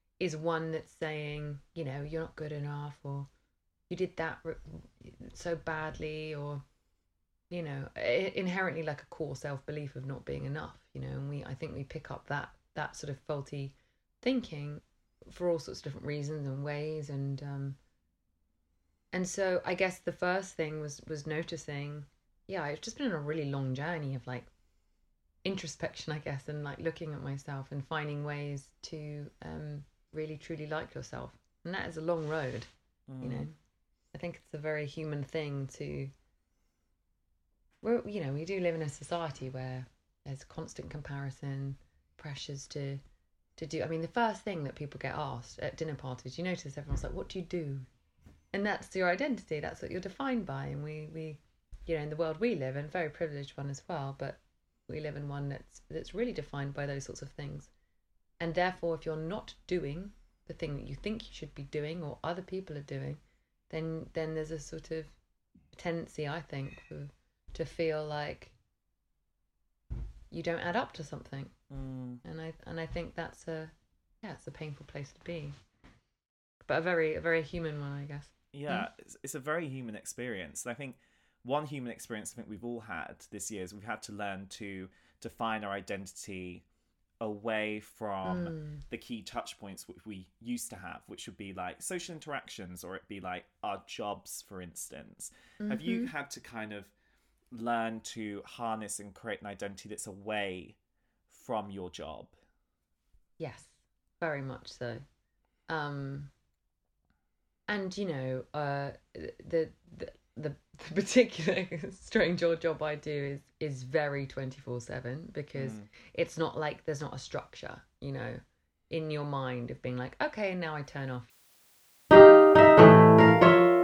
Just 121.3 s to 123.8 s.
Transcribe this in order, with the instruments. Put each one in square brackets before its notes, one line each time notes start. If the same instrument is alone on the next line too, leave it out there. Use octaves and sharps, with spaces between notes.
[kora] D#4 G4 F5
D#4 E5
A2 E3 A3
A#4 F5
F4 C#5 E5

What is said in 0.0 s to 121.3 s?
is one that's saying, you know, you're not good enough, or you did that so badly, or you know, i- inherently like a core self belief of not being enough. You know, and we I think we pick up that that sort of faulty thinking for all sorts of different reasons and ways, and um, and so I guess the first thing was was noticing, yeah, I've just been on a really long journey of like introspection, I guess, and like looking at myself and finding ways to um, really truly like yourself. And that is a long road, you know. I think it's a very human thing to. We're, you know, we do live in a society where there's constant comparison, pressures to, to do. I mean, the first thing that people get asked at dinner parties, you notice everyone's like, "What do you do?" And that's your identity. That's what you're defined by. And we, we, you know, in the world we live in, very privileged one as well, but we live in one that's that's really defined by those sorts of things. And therefore, if you're not doing the thing that you think you should be doing or other people are doing, then then there's a sort of tendency, I think, for, to feel like you don't add up to something. Mm. And I and I think that's a yeah, it's a painful place to be. But a very a very human one, I guess. Yeah, it's, it's a very human experience. And I think one human experience I think we've all had this year is we've had to learn to define our identity away from the key touch points which we used to have, which would be like social interactions or it be like our jobs, for instance. Have you had to kind of learn to harness and create an identity that's away from your job? Yes, very much so. Um, and you know, uh, the the the, the particular strange old job I do is is very twenty four seven because it's not like there's not a structure, you know, in your mind of being like, okay, now I turn off.